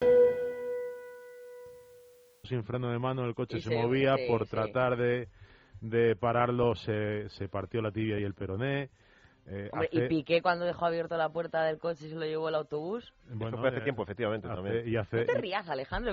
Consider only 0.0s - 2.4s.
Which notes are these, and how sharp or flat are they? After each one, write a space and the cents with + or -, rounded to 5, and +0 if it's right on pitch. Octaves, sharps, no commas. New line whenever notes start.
B4 -10